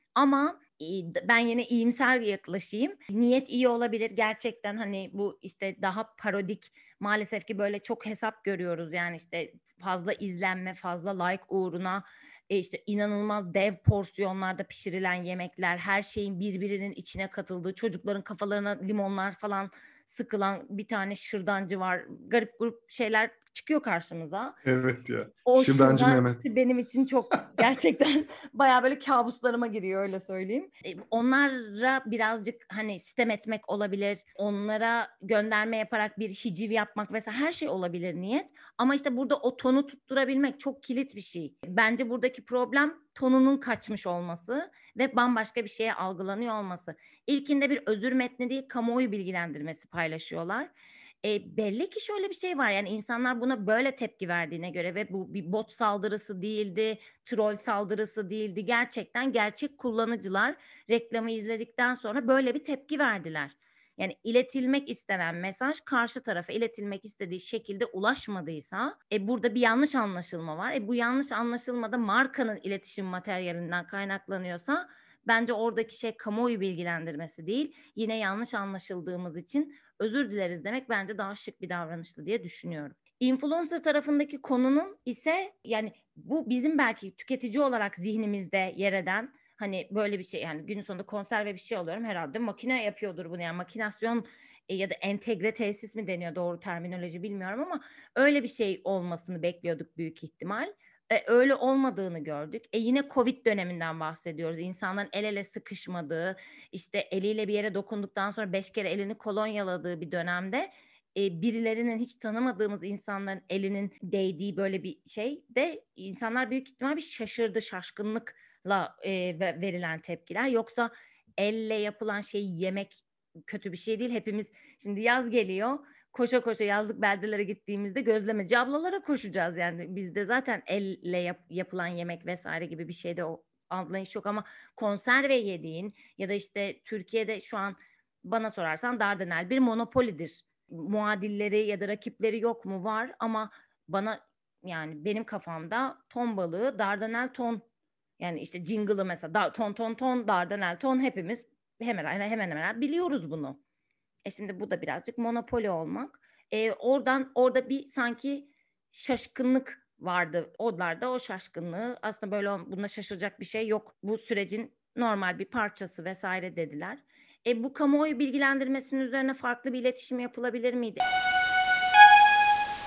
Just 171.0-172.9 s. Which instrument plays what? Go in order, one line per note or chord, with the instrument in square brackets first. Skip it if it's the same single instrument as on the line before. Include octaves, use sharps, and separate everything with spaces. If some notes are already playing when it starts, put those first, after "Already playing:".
Already playing: [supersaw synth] F#5
G#5